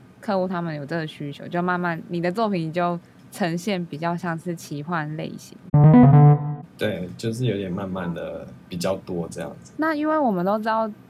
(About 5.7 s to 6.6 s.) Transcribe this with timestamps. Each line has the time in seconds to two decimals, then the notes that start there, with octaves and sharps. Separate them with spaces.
5.74 D3
5.84 D#3
5.93 B3
6.03 C#3
6.13 D3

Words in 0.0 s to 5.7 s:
客户，他们有这个需求，就慢慢你的作品就呈现比较像是奇幻类型。